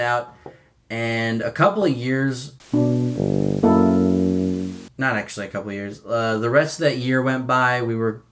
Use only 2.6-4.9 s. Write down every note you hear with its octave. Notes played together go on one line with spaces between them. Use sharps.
B2 D4
G1
F#2 A#3 E4 A4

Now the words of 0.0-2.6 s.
out, and a couple of years.